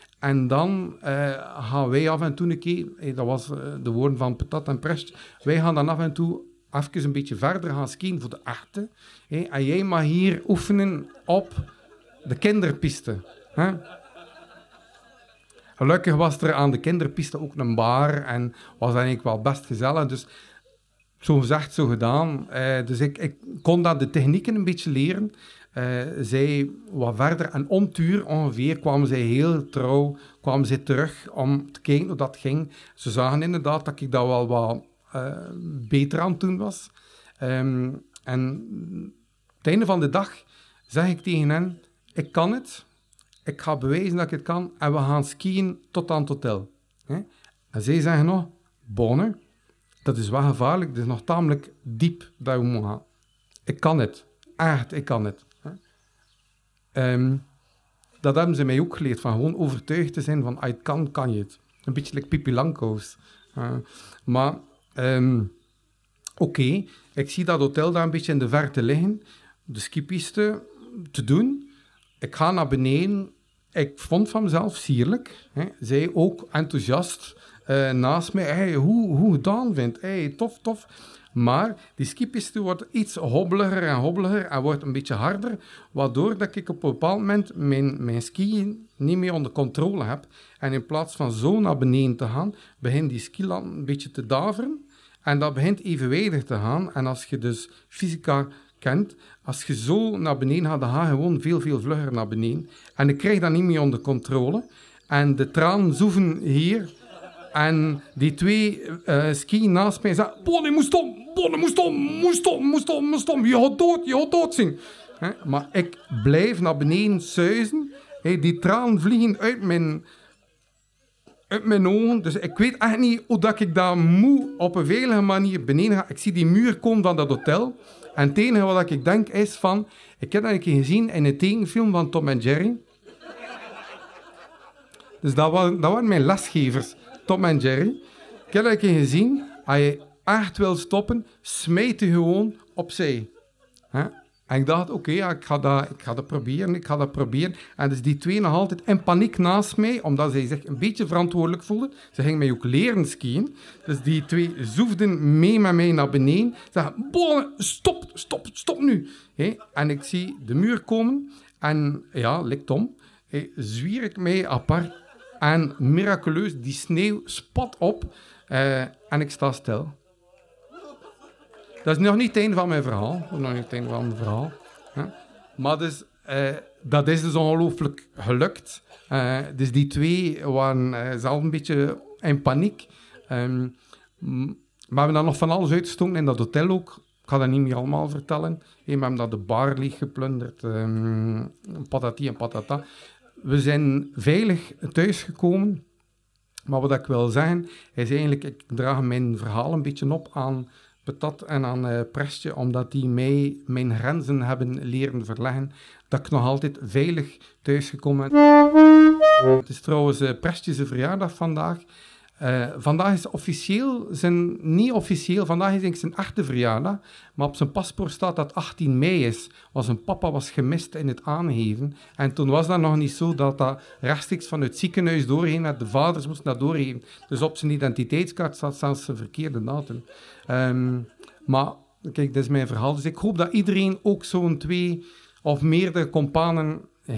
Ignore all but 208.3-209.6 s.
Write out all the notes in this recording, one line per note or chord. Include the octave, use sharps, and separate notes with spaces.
D4
D#4
D#5
C3